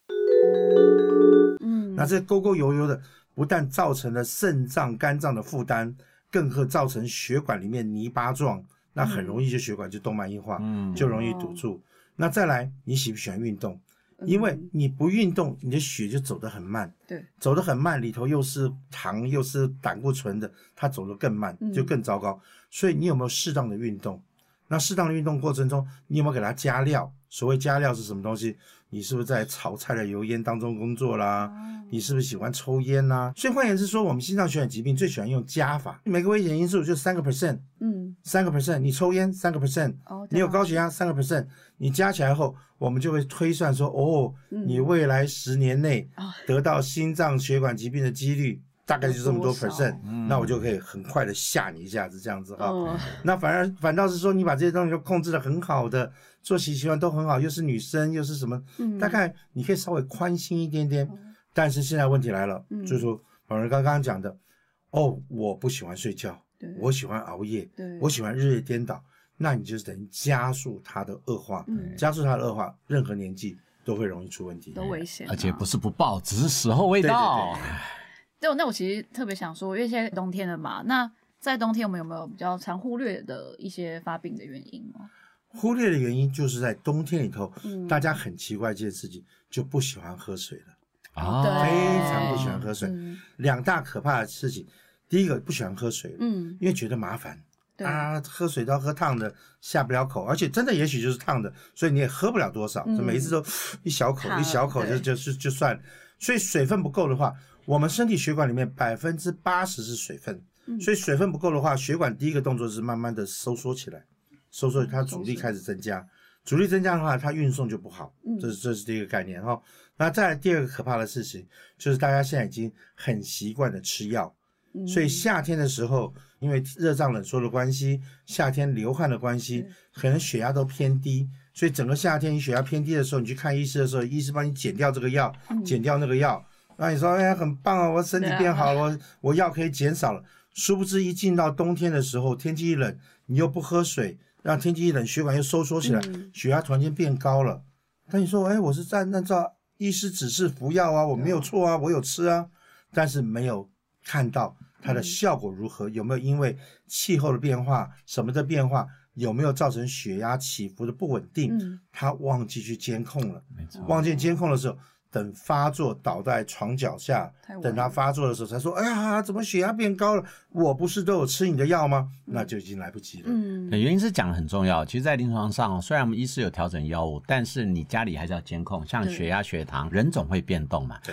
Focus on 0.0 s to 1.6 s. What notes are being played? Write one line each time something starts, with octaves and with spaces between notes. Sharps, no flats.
F#4 G#4
B4
F#4 A4
F#3
G#4 B4
G#4
D4 F#4 A4
G#4
D4
F#4
F#4